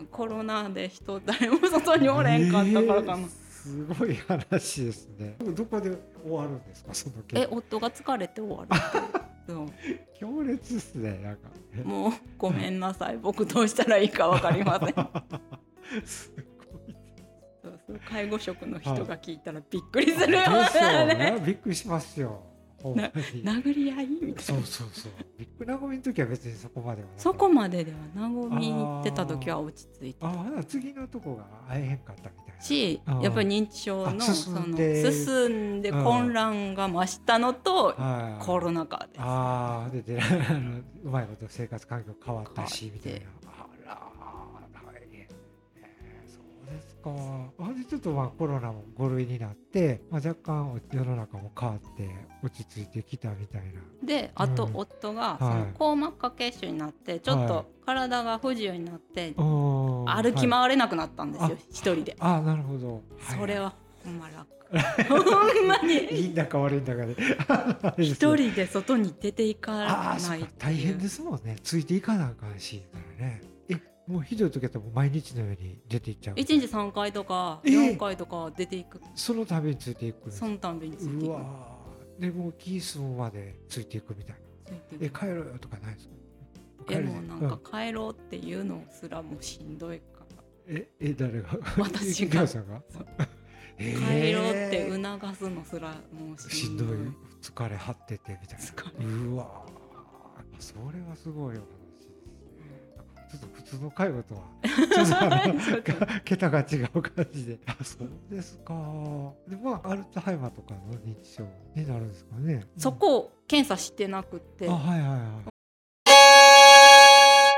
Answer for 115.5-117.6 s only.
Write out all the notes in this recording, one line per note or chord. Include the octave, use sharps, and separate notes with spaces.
C#5 G#5